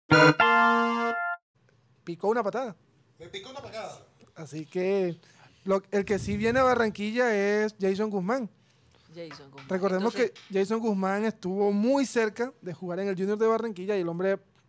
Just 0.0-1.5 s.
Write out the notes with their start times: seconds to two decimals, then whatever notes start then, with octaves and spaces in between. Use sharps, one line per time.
0.12 D3 D#3 D#4 B4 F6
0.40 A#3 F5 A5 C6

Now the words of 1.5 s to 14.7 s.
picó una patada. Le picó una patada. Así que el que sí viene a Barranquilla es Jason Guzmán. Jason Guzmán. Recordemos que Jason Guzmán estuvo muy cerca de jugar en el Junior de Barranquilla y el hombre